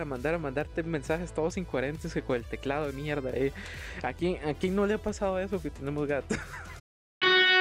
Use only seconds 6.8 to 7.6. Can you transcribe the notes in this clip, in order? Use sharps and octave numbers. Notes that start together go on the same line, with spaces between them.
F#4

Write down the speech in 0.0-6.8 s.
a mandar, a mandarte mensajes todos incoherentes que con el teclado de mierda. eh. ¿A, quién, ¿A quién no le ha pasado eso que tenemos gato?